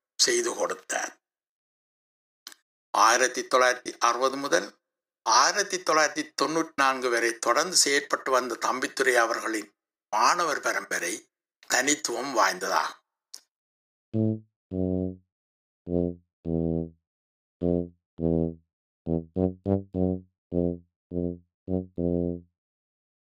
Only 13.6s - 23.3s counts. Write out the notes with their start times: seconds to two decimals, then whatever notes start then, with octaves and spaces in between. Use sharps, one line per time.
14.13 A2
14.72 F#2
15.88 F2
16.46 E2
17.61 F2
18.20 E2
19.07 E2
19.36 F#2
19.65 G2
19.94 F#2
20.52 F2
21.11 F2
21.68 F#2
21.98 F2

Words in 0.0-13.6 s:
செய்து கொடுத்தார். ஆயிரத்தி தொள்ளாயிரத்தி அறுபது முதல் ஆயிரத்தி தொள்ளாயிரத்தி தொண்ணூற்றி நான்கு வரை தொடர்ந்து செயற்பட்டு வந்த தம்பித்துறை அவர்களின் மாணவர் பரம்பரை தனித்துவம் வாய்ந்ததாகும்.